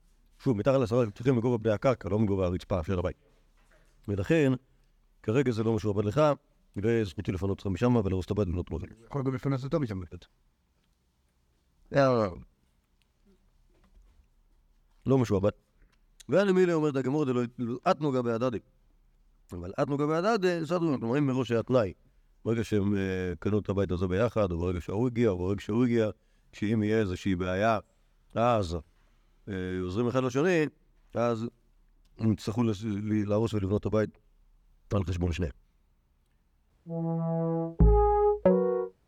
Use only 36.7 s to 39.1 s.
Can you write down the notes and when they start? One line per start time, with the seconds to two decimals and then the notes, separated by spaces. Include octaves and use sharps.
36.89 E3
37.80 A1 G#4
38.45 F#3 F#4 A#4 B4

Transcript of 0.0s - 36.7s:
שוב, מתחת לעשרה טפחים מגובה בני הקרקע, לא מגובה הרצפה של הבית. ולכן, כרגע זה לא משועבד לך, וזכותי לפנות אותך משם ולהרוס את הבית ולבנות מוזל. יכול גם לפרנס אותו משם קצת. לא משועבד. ואני מילי אומרת הגמור דלא אתנוגה בהדדי. אבל אתנוגה בהדדי, סדרו, כלומר אם מראש היה תנאי. ברגע שהם אה, קנו את הבית הזה ביחד, או ברגע שההוא הגיע, או ברגע שהוא הגיע, שאם יהיה איזושהי בעיה, אז אה, עוזרים אחד לשני, אז הם יצטרכו להרוס ולבנות את הבית על חשבון שניהם.